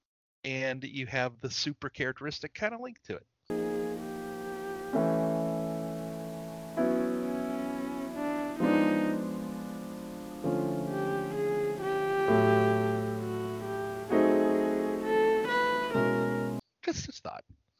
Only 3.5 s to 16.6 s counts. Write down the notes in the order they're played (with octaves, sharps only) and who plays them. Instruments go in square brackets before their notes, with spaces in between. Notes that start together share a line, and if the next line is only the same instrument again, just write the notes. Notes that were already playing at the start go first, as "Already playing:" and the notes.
Already playing: [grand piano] F3 A#3 D#4 [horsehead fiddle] G#4
[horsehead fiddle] G4
[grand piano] E3 A3 C#4
[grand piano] F#3 B3 E4 [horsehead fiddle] C#4
[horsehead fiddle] C#4
D4
[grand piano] F3 G#3 B3 D4 [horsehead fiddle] D#4
[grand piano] D3 F3 A3 C#4 E4 [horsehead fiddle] F4
[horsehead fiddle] G4
G#4
G4
[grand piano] A2 F#3 A3
[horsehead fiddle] F#4
G4
[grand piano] F#3 A3 C4 D#4 F#4 [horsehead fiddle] G#4
[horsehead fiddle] A4
B4
[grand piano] B2 G#3 C#4 E4 [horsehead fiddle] A#4